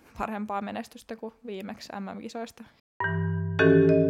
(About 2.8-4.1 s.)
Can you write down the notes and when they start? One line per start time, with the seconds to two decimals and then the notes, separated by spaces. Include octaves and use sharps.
3.00 G2 E3
3.59 D#3 E3 C#4 F#4 G4 A4
3.89 D#5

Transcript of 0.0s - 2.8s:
parempaa menestystä kuin viimeksi MM-kisoista.